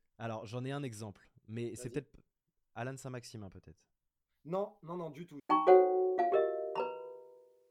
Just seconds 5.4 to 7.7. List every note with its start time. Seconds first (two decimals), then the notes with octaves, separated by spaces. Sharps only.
5.49 D#4 G5 A#5 C#6
5.67 F#4 A4 C5 C#5 F#5 G#5
6.18 F4 F5 G#5
6.32 G4 A#4 D#5
6.75 B4 A#5 B5